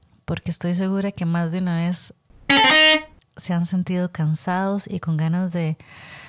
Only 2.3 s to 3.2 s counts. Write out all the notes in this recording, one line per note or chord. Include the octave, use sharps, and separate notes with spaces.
C#4
A4
C4
D#4